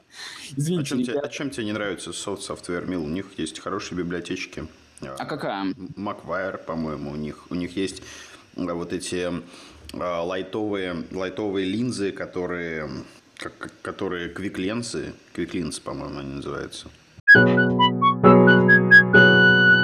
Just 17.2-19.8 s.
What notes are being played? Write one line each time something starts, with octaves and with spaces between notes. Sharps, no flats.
G#6
B2 F#3 B3 G#4 C#5 F#6
F#6
B5
C#6
B2 F#3 B3 G#4 C#5 E6
F#6
G#6
G#6
B2 F#3 B3 G#4 C#5 F#6